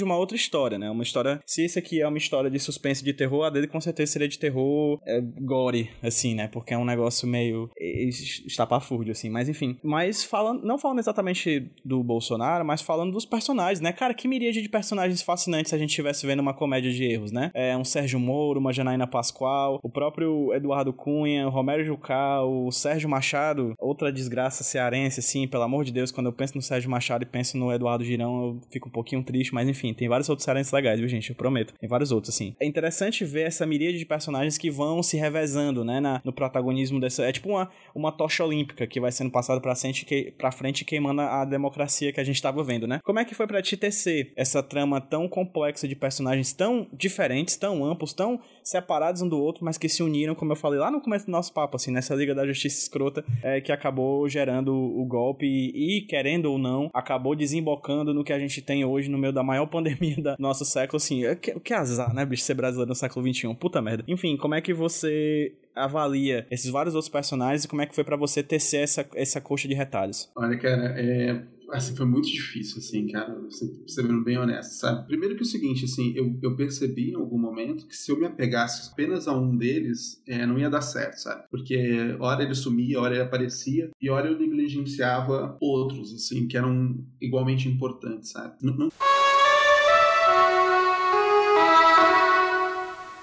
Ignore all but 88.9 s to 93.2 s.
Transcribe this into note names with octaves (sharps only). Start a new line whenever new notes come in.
C#5
D5
E5
F#4
F#4
G#4
E4
F#4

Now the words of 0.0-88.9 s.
uma outra história, né? Uma história. Se isso aqui é uma história de suspense de terror, dele com certeza seria de terror é, gore, assim, né? Porque é um negócio meio estapafúrdio, assim. Mas enfim. Mas falando, não falando exatamente do Bolsonaro, mas falando dos personagens, né? Cara, que miríade de personagens fascinantes se a gente estivesse vendo uma comédia de erros, né? É um Sérgio Moro, uma Janaína Pascoal, o próprio Eduardo Cunha, o Romero Jucá, o Sérgio Machado, outra desgraça cearense, assim, pelo amor de Deus, quando eu penso no Sérgio Machado e penso no Eduardo Girão, eu fico um pouquinho triste, mas enfim, tem vários outros cearenses legais, viu, gente? Eu prometo. Tem vários outros, assim. É interessante ver essa miríade de personagens que vão se revezando, né, na, no protagonismo dessa. É tipo uma, uma tocha olímpica que vai sendo passada pra frente, que, pra frente queimando a democracia que a gente tava vendo, né? Como é que foi pra ti tecer essa trama tão complexa de personagens tão diferentes, tão amplos, tão separados um do outro, mas que se uniram, como eu falei lá no começo do nosso papo, assim, nessa Liga da Justiça escrota, é, que acabou gerando o golpe e, e, querendo ou não, acabou desembocando no que a gente tem hoje no meio da maior pandemia do nosso século, assim, é que, que azar, né, bicho, ser brasileiro no século XXI, puta merda. Enfim, como é que você avalia esses vários outros personagens e como é que foi para você tecer essa, essa coxa de retalhos? Olha, cara, é, assim, foi muito difícil, assim, cara, sendo bem honesto, sabe? Primeiro que é o seguinte, assim, eu, eu percebi em algum momento que se eu me apegasse apenas a um deles, é, não ia dar certo, sabe? Porque hora ele sumia, hora ele aparecia, e hora eu negligenciava outros, assim, que eram igualmente importantes, sabe? N não